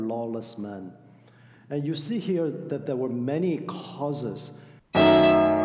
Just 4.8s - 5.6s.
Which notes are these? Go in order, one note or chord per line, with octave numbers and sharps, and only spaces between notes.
F#2 D#3 F#3 A3 E5